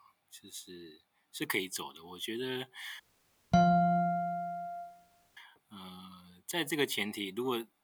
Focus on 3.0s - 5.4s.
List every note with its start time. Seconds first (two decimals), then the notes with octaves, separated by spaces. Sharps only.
3.54 F3 F5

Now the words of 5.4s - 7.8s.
呃，在这个前提，如果